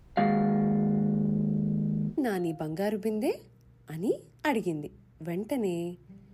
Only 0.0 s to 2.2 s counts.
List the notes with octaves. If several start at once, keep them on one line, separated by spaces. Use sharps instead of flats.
D#2 G#3 F#4 F5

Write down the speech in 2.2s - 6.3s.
నా నీ బంగారు బిందె? అని అడిగింది. వెంటనే